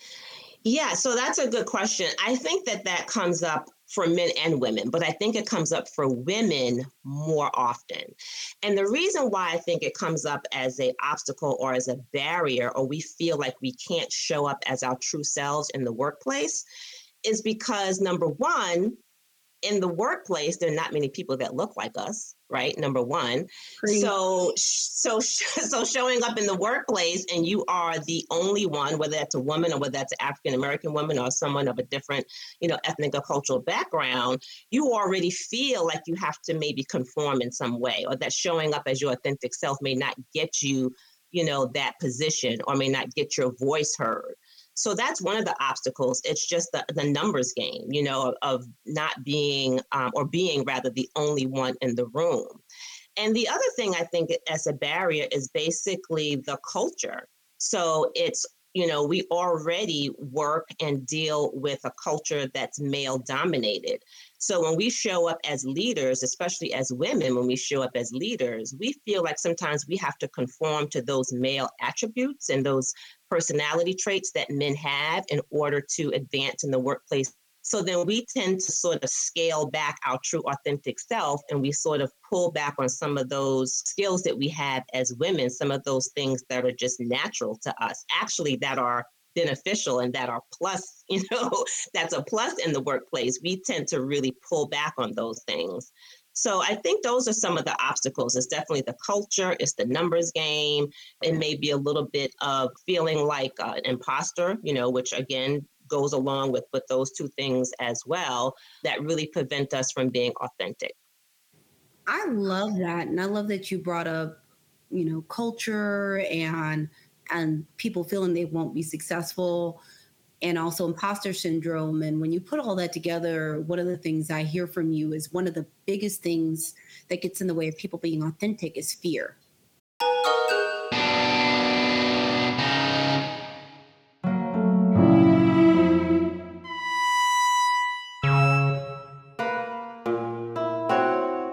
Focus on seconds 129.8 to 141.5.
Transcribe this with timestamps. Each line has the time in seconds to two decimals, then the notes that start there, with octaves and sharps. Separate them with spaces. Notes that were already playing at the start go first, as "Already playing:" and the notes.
130.00 B4 G#5 A#5
130.24 A#4 D#5 F#5 C#6 D#6 F6
130.48 G#4 F#6 G6 E7
130.92 B2 D4
132.59 C#3 D#4
134.23 F#3 A#3
134.54 A3
134.95 A#1 C#3 E4
135.74 F2
136.67 B5
138.24 C#3 E6
139.39 A#3 B4
140.06 A#2
140.56 E4
140.89 C4 F#4 C#5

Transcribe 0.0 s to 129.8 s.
Yeah, so that's a good question. I think that that comes up for men and women, but I think it comes up for women more often. And the reason why I think it comes up as a obstacle or as a barrier or we feel like we can't show up as our true selves in the workplace is because number 1, in the workplace, there are not many people that look like us, right? Number one. So, so, so showing up in the workplace and you are the only one, whether that's a woman or whether that's an African American woman or someone of a different, you know, ethnic or cultural background, you already feel like you have to maybe conform in some way, or that showing up as your authentic self may not get you, you know, that position or may not get your voice heard. So that's one of the obstacles. It's just the, the numbers game, you know, of, of not being, um, or being rather, the only one in the room. And the other thing I think as a barrier is basically the culture. So it's, you know, we already work and deal with a culture that's male dominated. So when we show up as leaders, especially as women, when we show up as leaders, we feel like sometimes we have to conform to those male attributes and those personality traits that men have in order to advance in the workplace. So then we tend to sort of scale back our true authentic self and we sort of pull back on some of those skills that we have as women, some of those things that are just natural to us, actually, that are beneficial and that are plus, you know, that's a plus in the workplace. We tend to really pull back on those things. So I think those are some of the obstacles. It's definitely the culture, it's the numbers game. It may be a little bit of feeling like uh, an imposter, you know, which again goes along with, with those two things as well that really prevent us from being authentic. I love that. And I love that you brought up, you know, culture and and people feeling they won't be successful. And also imposter syndrome. And when you put all that together, one of the things I hear from you is one of the biggest things that gets in the way of people being authentic is fear.